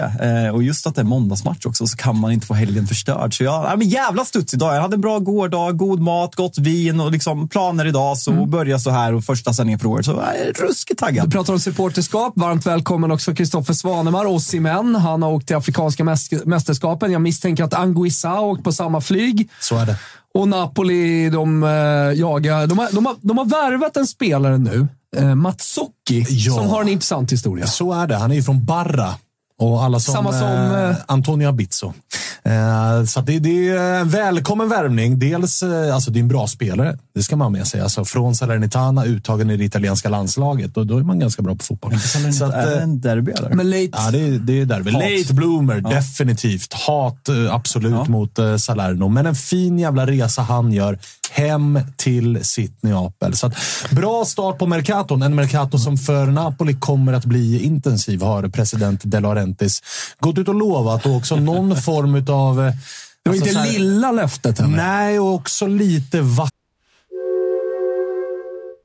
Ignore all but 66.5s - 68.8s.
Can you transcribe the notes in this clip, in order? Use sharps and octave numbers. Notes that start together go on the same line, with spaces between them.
F#4 A4 C5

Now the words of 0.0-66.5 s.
Eh, och just att det är måndagsmatch också så kan man inte få helgen förstörd. Så jag, nej, men jävla studs idag. Jag hade en bra gårdag, god mat, gott vin och liksom planer idag. Så Mm. börjar så här och första sändningen för året. Så jag är ruskigt taggad. Du pratar om supporterskap. Varmt välkommen också Kristoffer Svanemar, Osimhen. Han har åkt till Afrikanska mäst- mästerskapen. Jag misstänker att Anguissa har åkt på samma flyg. Så är det. Och Napoli, de eh, jagar. De har, de, har, de har värvat en spelare nu, eh, Matsocki, Ja. som har en intressant historia. Så är det. Han är ju från Barra. Och alla som, Samma som, eh, eh, Antonio Abizzo. Eh, så det, det är en välkommen värvning. Dels, eh, alltså det är en bra spelare. Det ska man ha med sig. Alltså, från Salernitana uttagen i det italienska landslaget. Och då är man ganska bra på fotboll. Så att, är det eh, en derby eller? Men late, Ja, det, är- det är där. Hat. Late bloomer, definitivt. Hat, eh, absolut, mot eh, Salerno. Men en fin jävla resa han gör hem till sitt Neapel. Så att, bra start på Mercaton. En Mercato som för Napoli kommer att bli intensiv, har president De Laurentiis gått ut och lovat. Och också någon form av... det var inte lilla löftet heller. Nej, och också lite